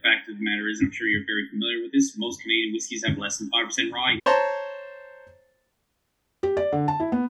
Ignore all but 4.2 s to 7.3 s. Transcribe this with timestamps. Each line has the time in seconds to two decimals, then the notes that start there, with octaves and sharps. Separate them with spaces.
4.26 C5 C#5 A5 A#5 C6
6.43 G4
6.57 D5
6.72 D3
6.88 A5
7.00 E4
7.12 B3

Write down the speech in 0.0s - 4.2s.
fact of the matter is, I'm sure you're very familiar with this. Most Canadian whiskeys have less than five percent rye.